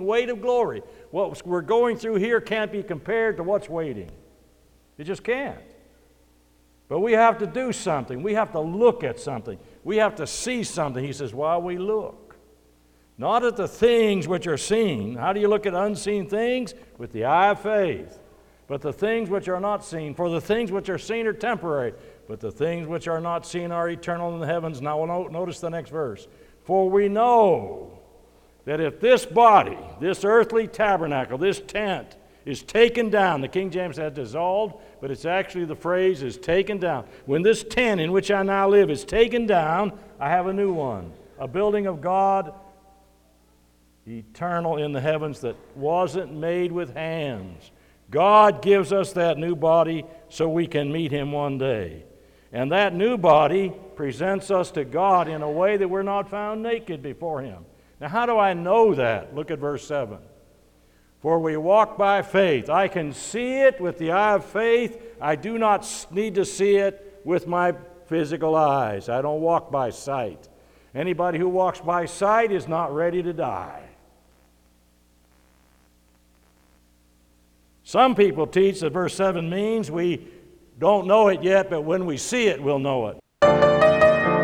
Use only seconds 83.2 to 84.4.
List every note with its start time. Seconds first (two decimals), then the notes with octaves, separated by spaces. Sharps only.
83.42 D#2 D3 F3 D5
83.62 D5
83.81 D#5
84.01 D#5
84.24 D3 F3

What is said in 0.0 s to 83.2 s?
weight of glory. What we're going through here can't be compared to what's waiting. It just can't. But we have to do something. We have to look at something. We have to see something. He says, while we look. Not at the things which are seen. How do you look at unseen things? With the eye of faith. But the things which are not seen, for the things which are seen are temporary, but the things which are not seen are eternal in the heavens. Now, notice the next verse. For we know that if this body, this earthly tabernacle, this tent, is taken down, the King James says dissolved, but it's actually the phrase is taken down. When this tent in which I now live is taken down, I have a new one, a building of God eternal in the heavens that wasn't made with hands. God gives us that new body so we can meet Him one day. And that new body presents us to God in a way that we're not found naked before Him. Now, how do I know that? Look at verse 7. For we walk by faith. I can see it with the eye of faith. I do not need to see it with my physical eyes. I don't walk by sight. Anybody who walks by sight is not ready to die. Some people teach that verse 7 means we don't know it yet, but when we see it, we'll know it.